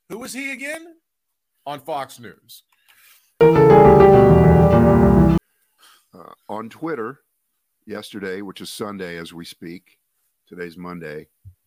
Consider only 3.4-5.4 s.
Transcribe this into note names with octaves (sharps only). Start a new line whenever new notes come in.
E3 A#4
C#3 A4
G3 G#4
D2 G4
G3 G4
B2
E2
E2
G3
A#2
C2
C2
E3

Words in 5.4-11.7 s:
uh, on Twitter yesterday, which is Sunday as we speak. Today's Monday.